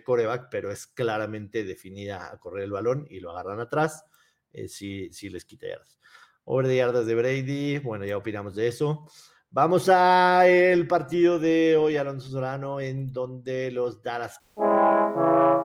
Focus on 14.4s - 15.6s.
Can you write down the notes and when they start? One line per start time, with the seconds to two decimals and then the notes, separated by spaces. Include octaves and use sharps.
14.60 G3 G#3 C4 C#4 E4 G#4
15.15 C#3 E3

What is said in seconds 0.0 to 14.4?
coreback, pero es claramente definida a correr el balón y lo agarran atrás, eh, sí, sí les quita yardas. Over de yardas de Brady, bueno, ya opinamos de eso. Vamos a el partido de hoy, Alonso Solano, en donde los Dallas